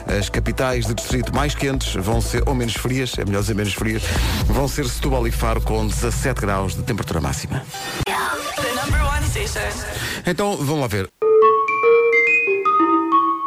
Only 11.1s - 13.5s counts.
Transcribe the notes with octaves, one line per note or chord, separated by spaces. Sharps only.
A4
C#6
D7
A#4
C7
D#7
G4
D#6
E4
C#6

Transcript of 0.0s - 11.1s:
as capitais de distrito mais quentes vão ser, ou menos frias, é melhor dizer menos frias, vão ser Setúbal e Faro com 17 graus de temperatura máxima. Então, vamos lá ver.